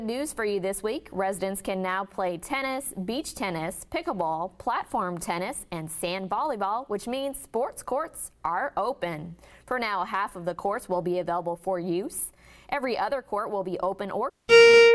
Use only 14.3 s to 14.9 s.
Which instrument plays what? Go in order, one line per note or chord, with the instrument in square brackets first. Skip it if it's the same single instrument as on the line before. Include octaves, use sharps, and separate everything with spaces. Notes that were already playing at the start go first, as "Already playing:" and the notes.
[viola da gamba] A#4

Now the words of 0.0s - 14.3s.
news for you this week. Residents can now play tennis, beach tennis, pickleball, platform tennis, and sand volleyball, which means sports courts are open. For now, half of the courts will be available for use. Every other court will be open or